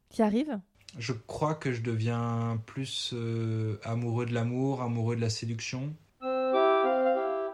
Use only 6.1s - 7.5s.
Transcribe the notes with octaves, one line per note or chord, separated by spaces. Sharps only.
C4 E6
E4 G4 D6
C4 F5
F5
E4 G4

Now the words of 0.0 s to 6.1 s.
Qui arrive? Je crois que je deviens plus euh, amoureux de l'amour, amoureux de la séduction